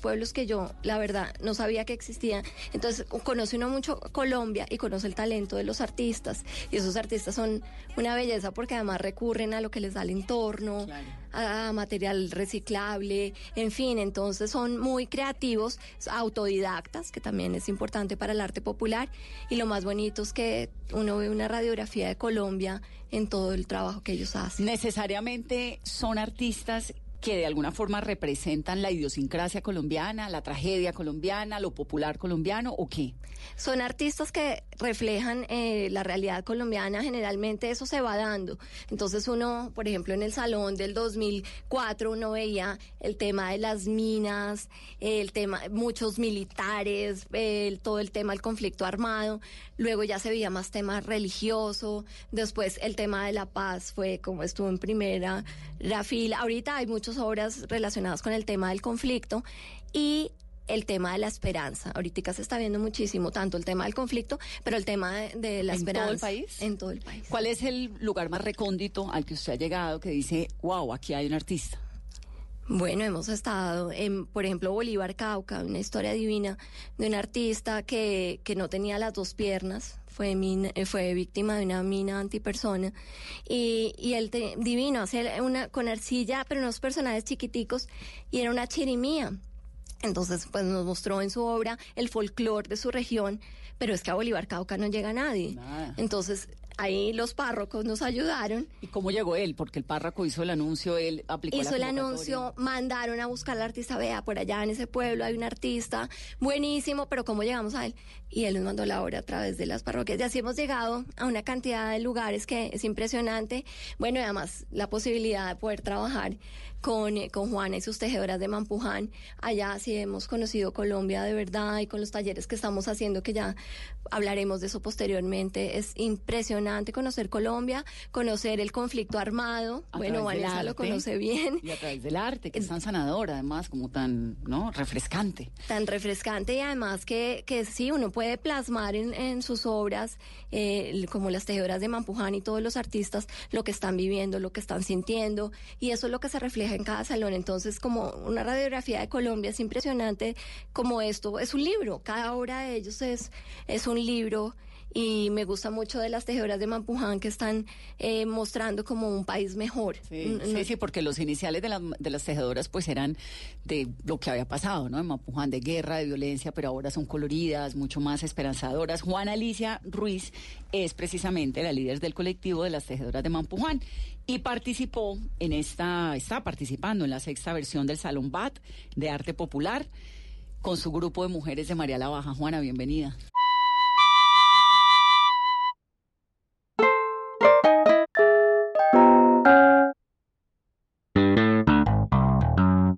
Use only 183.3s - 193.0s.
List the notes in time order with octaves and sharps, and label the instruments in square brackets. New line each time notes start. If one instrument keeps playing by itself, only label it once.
[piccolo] B5
[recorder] D6
[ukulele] A4 C5
A#4 C5 D5
D#4 D#5 G#5
E4 D#5
[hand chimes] G#4 E5 A6
D#5 G5
B3 F4 G4 C5 D#5 A#5
C#4 C#5 F#5 G#5 F6 G6
[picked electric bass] G2
A2
D2
G#1
C2
D#1
F#2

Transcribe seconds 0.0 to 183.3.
pueblos que yo, la verdad, no sabía que existían. Entonces conoce uno mucho Colombia y conoce el talento de los artistas. Y esos artistas son una belleza porque además recurren a lo que les da el entorno, material reciclable, en fin, entonces son muy creativos, autodidactas, que también es importante para el arte popular, y lo más bonito es que uno ve una radiografía de Colombia en todo el trabajo que ellos hacen. Necesariamente son artistas que de alguna forma representan la idiosincrasia colombiana, la tragedia colombiana, lo popular colombiano o qué? Son artistas que reflejan eh, la realidad colombiana, generalmente eso se va dando. Entonces uno, por ejemplo, en el salón del 2004 uno veía el tema de las minas, el tema, muchos militares, todo el tema del conflicto armado, luego ya se veía más tema religioso, después el tema de la paz fue como estuvo en primera la. Ahorita hay obras relacionadas con el tema del conflicto y el tema de la esperanza. Ahorita se está viendo muchísimo, tanto el tema del conflicto, pero el tema de, de la ¿En esperanza. todo el país? En todo el país. ¿Cuál es el lugar más recóndito al que usted ha llegado que dice, wow, aquí hay un artista? Bueno, hemos estado en, por ejemplo, Bolívar Cauca, una historia divina de un artista que, que no tenía las dos piernas, fue, mina- eh, fue víctima de una mina antipersona y, y él te- divino, hace una con arcilla, pero unos personajes chiquiticos y era una chirimía. Entonces, pues nos mostró en su obra el folclore de su región, pero es que a Bolívar Cauca no llega nadie. Nada. Entonces, ahí los párrocos nos ayudaron. ¿Y cómo llegó él? Porque el párroco hizo el anuncio, él aplicó Hizo la el anuncio, mandaron a buscar al artista, vea, por allá en ese pueblo hay un artista buenísimo, pero ¿cómo llegamos a él? Y él nos mandó la obra a través de las parroquias. Y así hemos llegado a una cantidad de lugares que es impresionante. Bueno, y además la posibilidad de poder trabajar con, eh, con Juana y sus tejedoras de Mampuján. Allá sí hemos conocido Colombia de verdad y con los talleres que estamos haciendo, que ya hablaremos de eso posteriormente. Es impresionante conocer Colombia, conocer el conflicto armado. A bueno, Vanessa lo conoce bien. Y a través del arte, que es tan sanador, además, como tan, ¿no? Refrescante. tan refrescante y además que, que sí, uno puede plasmar en, en sus obras, eh, como las tejedoras de Mampuján y todos los artistas, lo que están viviendo, lo que están sintiendo, y eso es lo que se refleja en cada salón. Entonces, como una radiografía de Colombia es impresionante, como esto es un libro, cada obra de ellos es, es un libro. Y me gusta mucho de las tejedoras de Mampuján que están eh, mostrando como un país mejor. Sí, Mm, sí, porque los iniciales de, las de las tejedoras pues eran de lo que había pasado, ¿no? En Mapuján, de guerra, de violencia, pero ahora son coloridas, mucho más esperanzadoras. Juana Alicia Ruiz es precisamente la líder del colectivo de las tejedoras de Mampuján y participó en esta, está participando en la sexta versión del Salón BAT de Arte Popular con su grupo de mujeres de María la Baja. Juana, bienvenida.